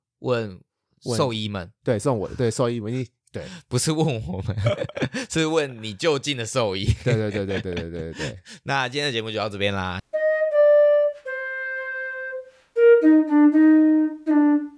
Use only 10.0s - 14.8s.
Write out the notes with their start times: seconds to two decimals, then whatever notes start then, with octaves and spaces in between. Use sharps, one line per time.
10.13 D#5
10.51 D5
11.26 C5
12.76 A#4
13.01 D#4
13.27 D4
13.52 D#4
14.26 D#4
14.30 D4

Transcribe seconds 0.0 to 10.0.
问问兽医们，对，送我对兽医，你对 不是问我们，是问你就近的兽医。对对对对对对对对， 那今天的节目就到这边啦。